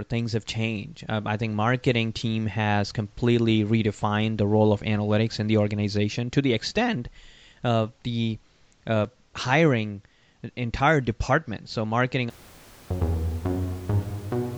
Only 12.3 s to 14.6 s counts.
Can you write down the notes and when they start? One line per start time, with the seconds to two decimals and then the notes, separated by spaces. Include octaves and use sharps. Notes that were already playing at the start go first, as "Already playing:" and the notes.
12.90 F#2
13.01 E2
13.45 F#2
13.89 G#2
14.32 B2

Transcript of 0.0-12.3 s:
things have changed. Um, I think marketing team has completely redefined the role of analytics in the organization to the extent of the uh, hiring entire departments. So marketing